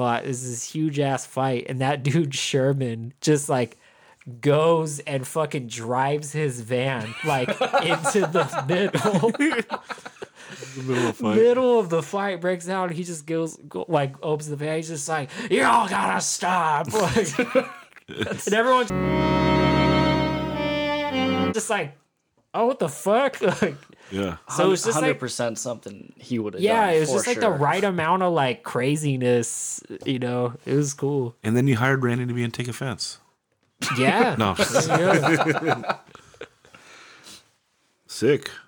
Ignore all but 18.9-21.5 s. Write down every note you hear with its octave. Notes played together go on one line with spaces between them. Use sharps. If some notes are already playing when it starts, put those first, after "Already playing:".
Already playing: D2 C#3 F#3
D#4
D4
G2 D3 F#3 C4